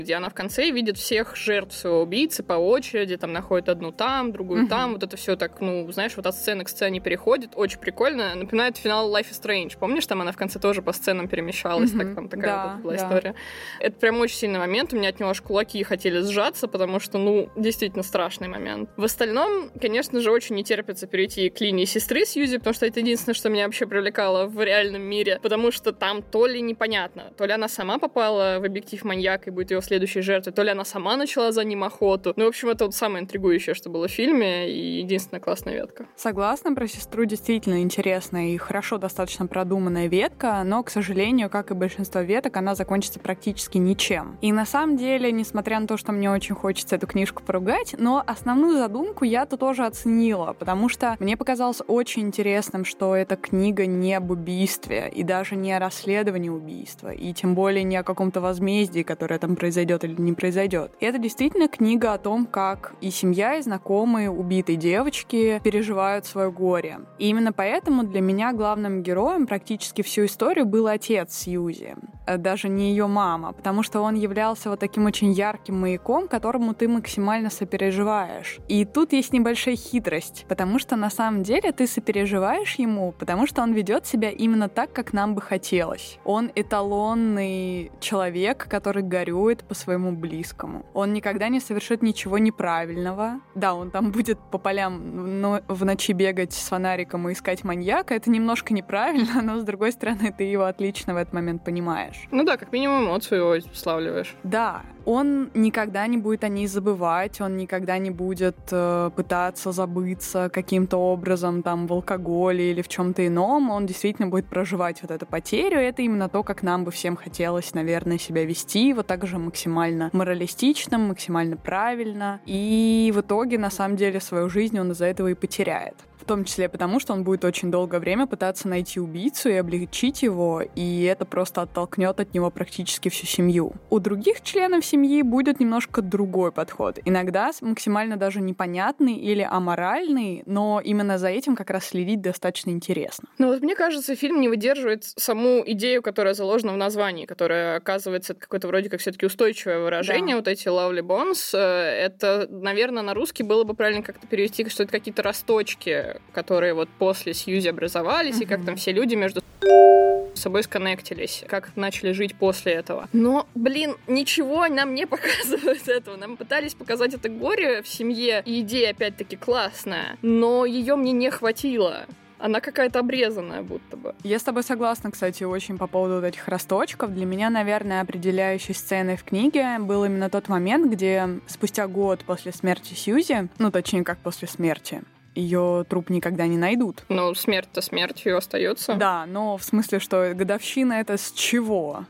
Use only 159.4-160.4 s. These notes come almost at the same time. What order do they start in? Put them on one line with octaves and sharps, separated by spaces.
G4 D5 F5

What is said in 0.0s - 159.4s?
где она в конце видит всех жертв своего убийцы по очереди, там находит одну там, другую угу. там, вот это все так, ну, знаешь, вот от сцены к сцене переходит, очень прикольно, напоминает финал Life is Strange, помнишь, там она в конце тоже по сценам перемещалась, угу. так там такая да, вот была да. история. Это прям очень сильный момент, у меня от него аж кулаки хотели сжаться, потому что, ну, действительно страшный момент. В остальном, конечно же, очень не терпится перейти к линии сестры Сьюзи, потому что это единственное, что меня вообще привлекало в реальном мире, потому что там то ли непонятно, то ли она сама попала в объектив маньяка и будет его следующей жертвой, то ли она сама начала за ним охоту. Ну, в общем, это вот самое интригующее, что было в фильме, и единственная классная ветка. Согласна, про сестру действительно интересная и хорошо достаточно продуманная ветка, но, к сожалению, как и большинство веток, она закончится практически ничем. И на самом деле, несмотря на то, что мне очень хочется эту книжку поругать, но основную задумку я тут тоже оценила, потому что мне показалось очень интересным, что эта книга не об убийстве и даже не о расследовании убийства, и тем более не о каком-то возмездии, которое там произойдет или не произойдет. И это действительно книга о том, как и семья, и знакомые убитой девочки переживают свое горе. И именно поэтому для меня главным героем практически всю историю был отец Сьюзи, даже не ее мама, потому что он являлся вот таким очень ярким маяком, которому ты максимально сопереживаешь. И тут есть небольшая хитрость, потому что на самом деле ты сопереживаешь ему, потому что он ведет себя именно так, как нам бы хотелось. Он эталонный человек, который горюет по своему близкому. Он никогда не совершит ничего неправильного. Да, он там будет по полям в ночи бегать с фонариком и искать маньяка. Это немножко неправильно, но с другой стороны ты его отлично в этот момент понимаешь. Понимаешь. Ну да, как минимум эмоцию его славливаешь. Да, он никогда не будет о ней забывать, он никогда не будет э, пытаться забыться каким-то образом там в алкоголе или в чем-то ином, он действительно будет проживать вот эту потерю. Это именно то, как нам бы всем хотелось, наверное, себя вести, вот так же максимально моралистично, максимально правильно. И в итоге, на самом деле, свою жизнь он из-за этого и потеряет. В том числе потому, что он будет очень долгое время пытаться найти убийцу и облегчить его, и это просто оттолкнет от него практически всю семью. У других членов семьи будет немножко другой подход. Иногда максимально даже непонятный или аморальный, но именно за этим как раз следить достаточно интересно. Ну вот мне кажется, фильм не выдерживает саму идею, которая заложена в названии, которая оказывается какое-то вроде как все-таки устойчивое выражение, да. вот эти lovely bones. Э, это, наверное, на русский было бы правильно как-то перевести, что это какие-то росточки которые вот после Сьюзи образовались, mm-hmm. и как там все люди между